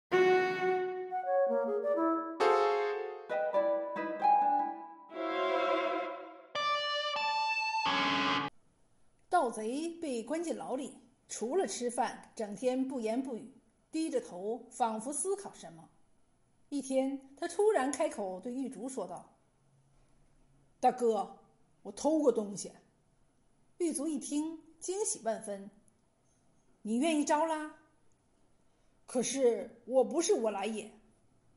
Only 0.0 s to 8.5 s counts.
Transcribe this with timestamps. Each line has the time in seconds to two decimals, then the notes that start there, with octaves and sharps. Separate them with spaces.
0.12 F#4
1.11 F#5
1.25 C#5
1.48 A#3
1.67 G#4
1.83 D5
1.96 E4
2.40 F#4 G#4 A4 C5 F5
3.29 B4 D#5 E5 G5
3.53 E4 A4 D5 B5
3.96 D#4 E4 B4 D#5
4.20 C5 G5 G#5
4.41 D4
4.59 E4
5.14 E4 F#4 C5 C#5 E5 F5
6.55 D5
7.16 A5
7.86 D3 C#4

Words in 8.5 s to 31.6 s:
盗贼被关进牢里，除了吃饭，整天不言不语，低着头，仿佛思考什么。一天，他突然开口对狱卒说道：“大哥，我偷过东西。”狱卒一听，惊喜万分：“你愿意招啦？”可是我不是我来也。